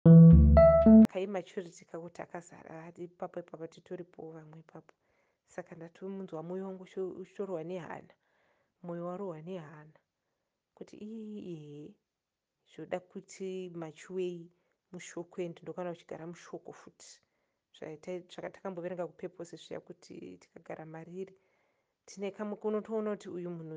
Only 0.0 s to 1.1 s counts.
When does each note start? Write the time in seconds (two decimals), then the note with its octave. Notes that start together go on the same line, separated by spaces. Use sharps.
0.06 E3
0.33 D2
0.57 E5
0.86 A3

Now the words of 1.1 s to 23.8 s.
kaimaturity kakuti akazara ati ipapo ipapo titoripowo vamwe ipapo. Saka ndatomunzwa mwoyo wangu uchitorohwa nehana. Mwoyo warohwa nehana kuti iihe zvoda kuti machiwei mushoko endi ndokana uchigara mushoko futi. Zvakatakamboverenga kupepose zviya kuti tikagara mariri. Tine kamwe kunotoona kuti uyu munhu